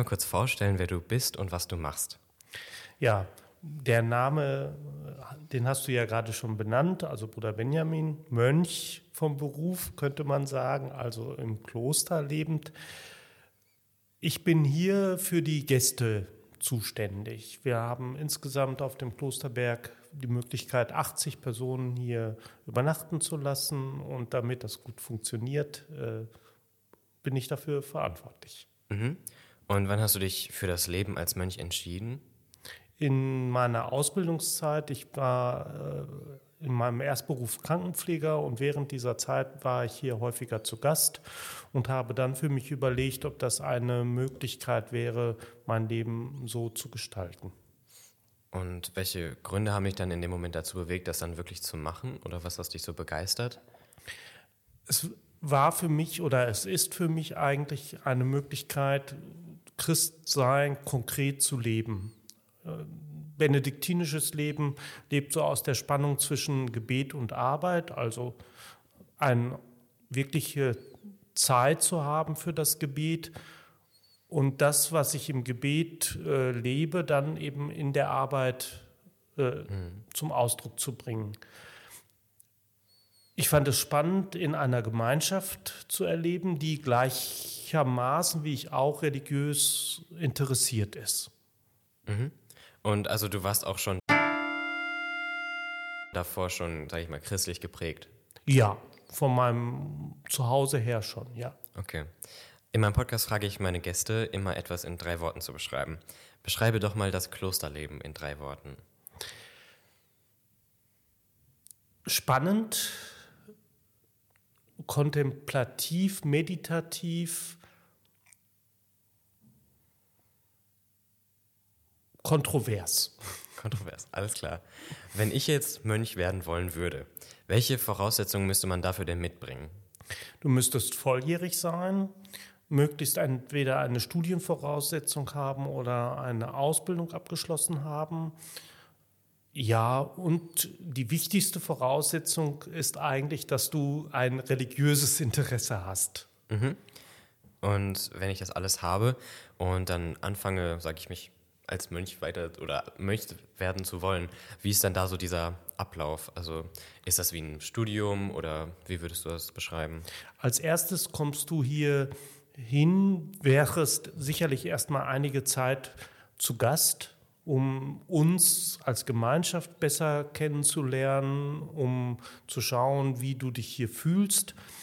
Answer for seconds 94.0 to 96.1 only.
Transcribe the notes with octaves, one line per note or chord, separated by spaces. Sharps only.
D4 E4 F5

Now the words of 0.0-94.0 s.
kurz vorstellen, wer du bist und was du machst? Ja, der Name, den hast du ja gerade schon benannt, also Bruder Benjamin, Mönch vom Beruf, könnte man sagen, also im Kloster lebend. Ich bin hier für die Gäste zuständig. Wir haben insgesamt auf dem Klosterberg die Möglichkeit, 80 Personen hier übernachten zu lassen. Und damit das gut funktioniert, äh, bin ich dafür verantwortlich. Mhm. Und wann hast du dich für das Leben als Mönch entschieden? In meiner Ausbildungszeit, ich war äh, in meinem Erstberuf Krankenpfleger und während dieser Zeit war ich hier häufiger zu Gast und habe dann für mich überlegt, ob das eine Möglichkeit wäre, mein Leben so zu gestalten. Und welche Gründe haben dich dann in dem Moment dazu bewegt, das dann wirklich zu machen? Oder was hat dich so begeistert? Es war für mich oder es ist für mich eigentlich eine Möglichkeit, Christsein konkret zu leben benediktinisches Leben lebt so aus der Spannung zwischen Gebet und Arbeit, also eine wirkliche Zeit zu haben für das Gebet und das, was ich im Gebet äh, lebe, dann eben in der Arbeit äh, mhm. zum Ausdruck zu bringen. Ich fand es spannend, in einer Gemeinschaft zu erleben, die gleichermaßen wie ich auch religiös interessiert ist. Mhm. Und also du warst auch schon